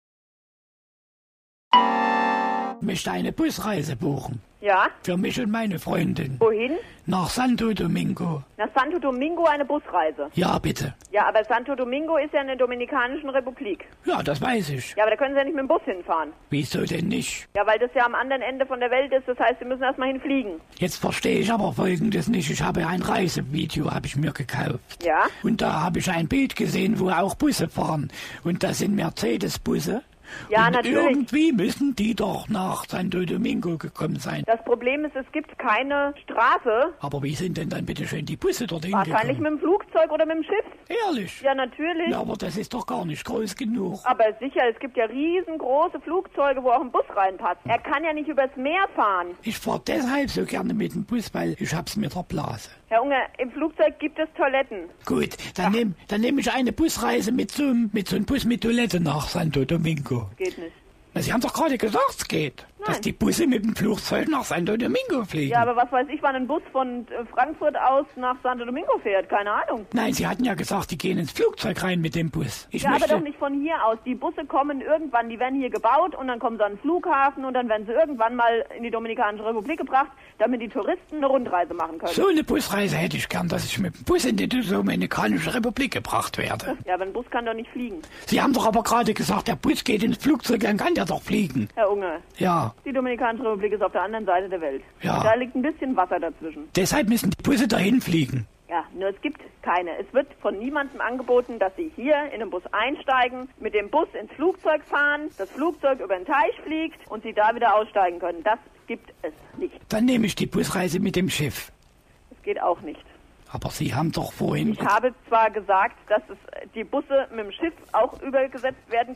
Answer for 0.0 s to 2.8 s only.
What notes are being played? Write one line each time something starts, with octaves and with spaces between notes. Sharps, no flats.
G3 A#3 C4 C#4 A5 B5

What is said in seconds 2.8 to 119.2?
möchte eine Busreise buchen. Ja. Für mich und meine Freundin. Wohin? Nach Santo Domingo. Nach Santo Domingo eine Busreise? Ja, bitte. Ja, aber Santo Domingo ist ja in der Dominikanischen Republik. Ja, das weiß ich. Ja, aber da können Sie ja nicht mit dem Bus hinfahren. Wieso denn nicht? Ja, weil das ja am anderen Ende von der Welt ist. Das heißt, Sie müssen erstmal hinfliegen. Jetzt verstehe ich aber Folgendes nicht. Ich habe ein Reisevideo, habe ich mir gekauft. Ja? Und da habe ich ein Bild gesehen, wo auch Busse fahren. Und das sind Mercedes-Busse. Ja, und natürlich. Irgendwie müssen die doch nach Santo Domingo gekommen sein. Das Problem ist, es gibt keine Straße. Aber wie sind denn dann bitte schön die Busse dorthin Wahrscheinlich gekommen? mit dem Flugzeug oder mit dem Schiff. Ehrlich? Ja, natürlich. Ja, aber das ist doch gar nicht groß genug. Aber sicher, es gibt ja riesengroße Flugzeuge, wo auch ein Bus reinpasst. Er kann ja nicht übers Meer fahren. Ich fahre deshalb so gerne mit dem Bus, weil ich hab's mit der Blase. Herr Unger, im Flugzeug gibt es Toiletten. Gut, dann nehme nehm ich eine Busreise mit so, mit so einem Bus mit Toilette nach Santo Domingo. Geht nicht. Na, Sie haben doch gerade gesagt, es geht. Nein. Dass die Busse mit dem Flugzeug nach Santo Domingo fliegen. Ja, aber was weiß ich, wann ein Bus von äh, Frankfurt aus nach Santo Domingo fährt? Keine Ahnung. Nein, Sie hatten ja gesagt, die gehen ins Flugzeug rein mit dem Bus. Ich ja, aber doch nicht von hier aus. Die Busse kommen irgendwann, die werden hier gebaut und dann kommen sie an den Flughafen und dann werden sie irgendwann mal in die Dominikanische Republik gebracht, damit die Touristen eine Rundreise machen können. So eine Busreise hätte ich gern, dass ich mit dem Bus in die Dominikanische Republik gebracht werde. Ja, aber ein Bus kann doch nicht fliegen. Sie haben doch aber gerade gesagt, der Bus geht ins Flugzeug, dann kann der doch fliegen. Herr Unge. Ja. Die Dominikanische Republik ist auf der anderen Seite der Welt. Ja. Da liegt ein bisschen Wasser dazwischen. Deshalb müssen die Busse dahin fliegen. Ja, nur es gibt keine. Es wird von niemandem angeboten, dass Sie hier in den Bus einsteigen, mit dem Bus ins Flugzeug fahren, das Flugzeug über den Teich fliegt und Sie da wieder aussteigen können. Das gibt es nicht. Dann nehme ich die Busreise mit dem Schiff. Das geht auch nicht. Aber Sie haben doch vorhin. Ich habe zwar gesagt, dass es die Busse mit dem Schiff auch übergesetzt werden